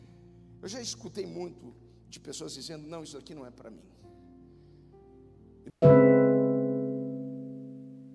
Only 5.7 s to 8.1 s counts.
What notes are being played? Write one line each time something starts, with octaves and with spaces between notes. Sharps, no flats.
C#3 G#3 C4 B4 E5